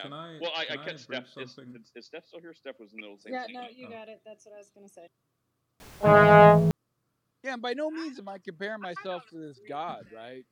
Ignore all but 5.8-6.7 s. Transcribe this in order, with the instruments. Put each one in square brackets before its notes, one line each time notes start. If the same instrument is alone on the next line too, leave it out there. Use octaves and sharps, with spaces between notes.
[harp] G#1 E3 A3 [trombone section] G#3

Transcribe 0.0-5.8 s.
Can I? Well, I, can I catch Steph. Is, is, Steph still here? Steph was in the middle of the Yeah, no, you oh. got it. That's what I was going to say.